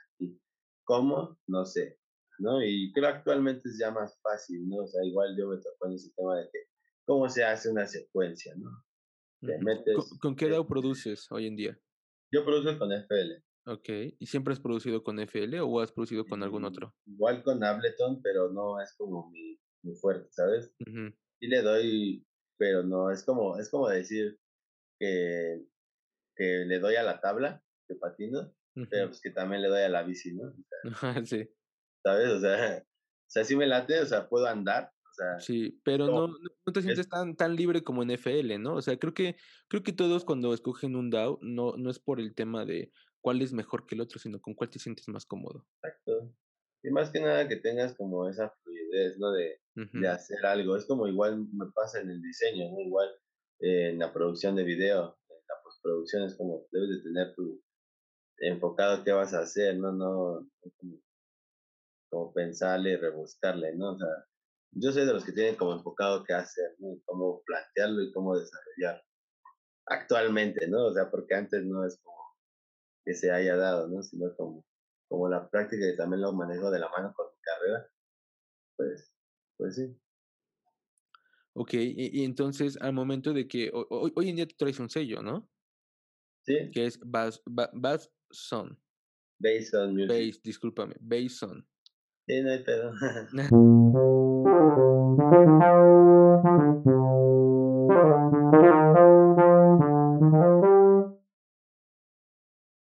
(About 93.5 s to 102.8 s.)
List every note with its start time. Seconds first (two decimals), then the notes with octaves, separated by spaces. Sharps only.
93.51 A#2
93.93 C3
94.45 G3
94.53 F3
94.60 D#3
94.68 D3
94.76 C3
95.17 D3
95.31 F3
95.46 D#3
95.60 F3
96.43 F3
96.57 D3
96.85 C3
97.89 G3
97.95 F3
98.03 D#3
98.11 D3
98.31 D3
98.52 D#3
98.62 F3
98.71 D#3
98.94 F3
99.36 F3
99.79 D3
100.20 D#3
100.32 D#3
100.41 F3
100.62 G3